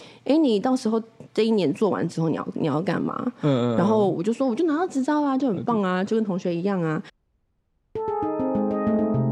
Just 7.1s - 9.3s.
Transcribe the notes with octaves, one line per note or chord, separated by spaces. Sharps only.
A4
G#4
D#4
C4
G#3
D#5
A3
D#4
C3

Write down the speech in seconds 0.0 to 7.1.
哎，你到时候这一年做完之后，你要你要干嘛？嗯，然后我就说，我就拿到执照啊，就很棒啊，就跟同学一样啊。